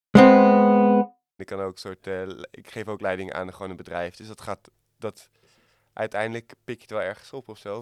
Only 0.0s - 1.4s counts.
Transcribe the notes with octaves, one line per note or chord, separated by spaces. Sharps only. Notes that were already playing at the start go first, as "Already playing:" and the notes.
G#3 B3 C4